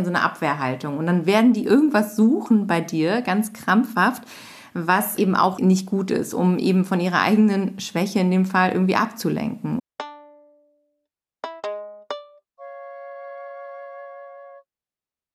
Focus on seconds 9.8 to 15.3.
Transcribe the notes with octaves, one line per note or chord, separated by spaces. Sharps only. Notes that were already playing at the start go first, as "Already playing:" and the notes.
D4
E4
G#3
D5
C#5 F5 C#6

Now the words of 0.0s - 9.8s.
in so eine Abwehrhaltung. Und dann werden die irgendwas suchen bei dir, ganz krampfhaft, was eben auch nicht gut ist, um eben von ihrer eigenen Schwäche in dem Fall irgendwie abzulenken.